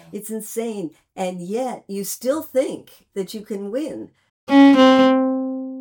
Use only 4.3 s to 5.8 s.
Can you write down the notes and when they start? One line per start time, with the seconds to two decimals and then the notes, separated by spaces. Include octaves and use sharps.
4.49 C#4
4.77 C4